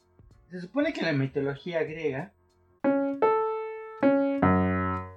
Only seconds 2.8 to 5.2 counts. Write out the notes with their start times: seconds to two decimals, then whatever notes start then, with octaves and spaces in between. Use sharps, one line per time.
2.84 C#4
3.22 A4
4.03 C#4
4.42 F#2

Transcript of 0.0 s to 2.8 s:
Se supone que en la mitología griega,